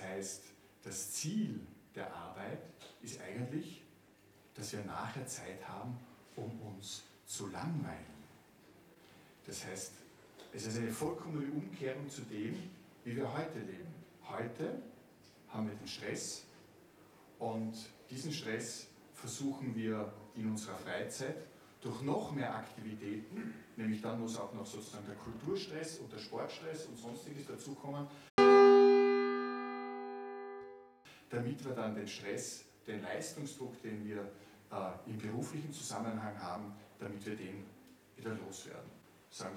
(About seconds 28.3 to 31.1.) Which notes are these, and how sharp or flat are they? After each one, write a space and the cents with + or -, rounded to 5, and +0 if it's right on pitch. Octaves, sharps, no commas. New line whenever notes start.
B3 +0 G4 +30